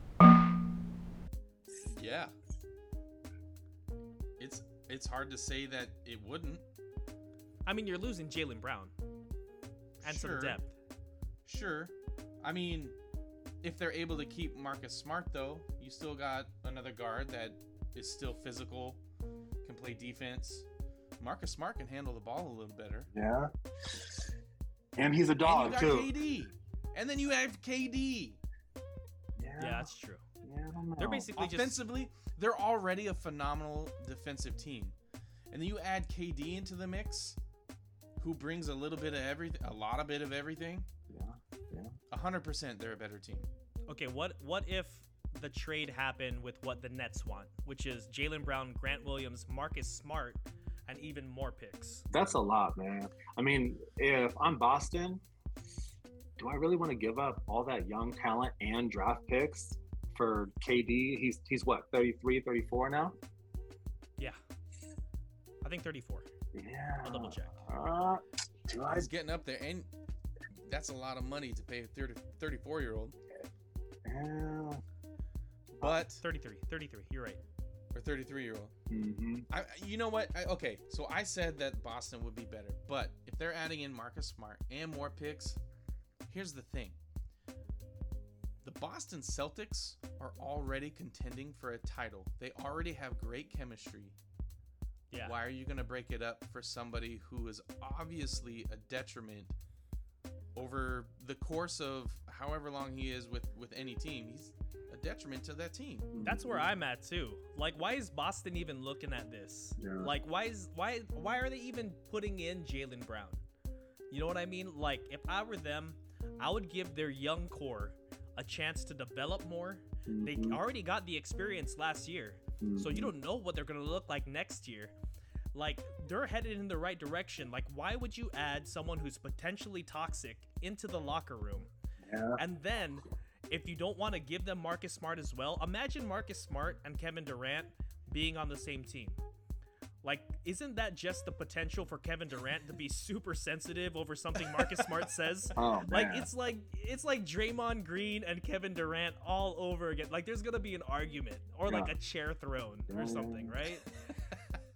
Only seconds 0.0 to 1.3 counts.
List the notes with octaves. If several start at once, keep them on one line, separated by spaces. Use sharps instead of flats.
F3 A#3